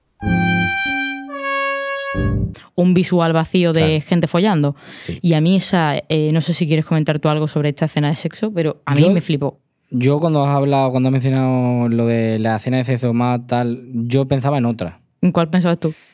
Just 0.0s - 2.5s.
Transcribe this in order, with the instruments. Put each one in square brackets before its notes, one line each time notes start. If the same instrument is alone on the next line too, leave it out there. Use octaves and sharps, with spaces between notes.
[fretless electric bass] F2 G#2 [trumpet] G5
[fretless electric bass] C#4
[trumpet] C#5
[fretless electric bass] E1 A1 G2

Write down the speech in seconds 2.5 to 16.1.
un visual vacío de Claro. gente follando. Sí. Y a mí esa, eh, no sé si quieres comentar tú algo sobre esta escena de sexo, pero a mí Yo- me flipó. Yo cuando has hablado, cuando has mencionado lo de la escena de sexo más tal, yo pensaba en otra. ¿En cuál pensabas tú?